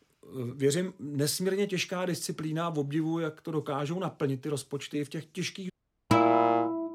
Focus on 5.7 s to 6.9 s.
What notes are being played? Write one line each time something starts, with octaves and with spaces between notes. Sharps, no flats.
A#2 E4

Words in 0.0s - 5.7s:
věřím, nesmírně těžká disciplína v obdivu, jak to dokážou naplnit ty rozpočty v těch těžkých